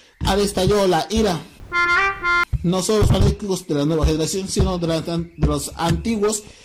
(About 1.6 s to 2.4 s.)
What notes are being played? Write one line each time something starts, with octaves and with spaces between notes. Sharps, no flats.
F4
F4
G4
F4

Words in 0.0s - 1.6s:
han estallado la ira,